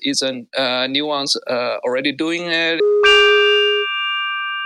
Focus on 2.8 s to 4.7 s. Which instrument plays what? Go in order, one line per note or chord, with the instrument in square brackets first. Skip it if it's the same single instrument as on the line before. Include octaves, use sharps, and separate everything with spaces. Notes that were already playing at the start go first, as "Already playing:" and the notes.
Already playing: [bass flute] G#4
[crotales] D6 G6 D7 F7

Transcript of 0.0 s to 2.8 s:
Isn't uh, Nuance uh, already doing it?